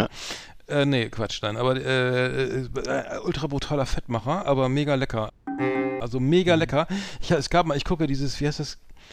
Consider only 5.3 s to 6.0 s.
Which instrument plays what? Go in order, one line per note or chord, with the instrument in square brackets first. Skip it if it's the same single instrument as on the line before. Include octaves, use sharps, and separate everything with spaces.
[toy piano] C#4
[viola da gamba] C3 [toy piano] D4
[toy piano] C#4